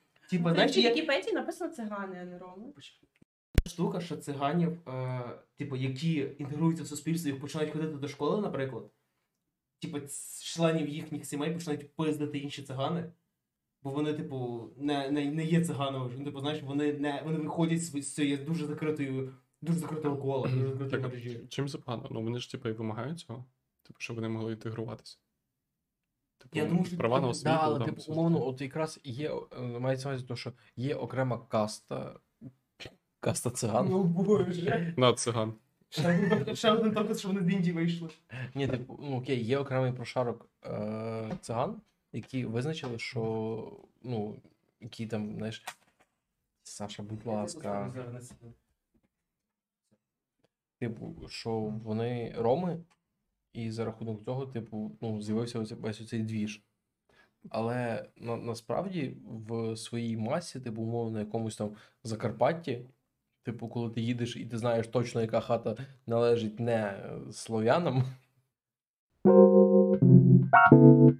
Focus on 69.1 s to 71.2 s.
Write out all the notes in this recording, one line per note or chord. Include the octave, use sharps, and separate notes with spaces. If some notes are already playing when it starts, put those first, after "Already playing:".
G3 F#4 A#4 C5
C3 F3 F#3
F5 F#5 A#5 C#6 E6 F6
C#3 B3 E4 A4